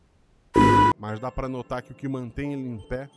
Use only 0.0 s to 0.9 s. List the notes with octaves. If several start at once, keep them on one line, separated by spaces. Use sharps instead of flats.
G#1 B5